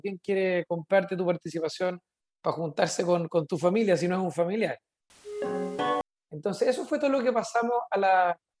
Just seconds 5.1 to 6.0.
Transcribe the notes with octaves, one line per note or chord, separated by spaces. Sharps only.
G#4
F#3 C4 C#5
B3 D4 F#5 A5 C#6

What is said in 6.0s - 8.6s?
Entonces, eso fue todo lo que pasamos a la,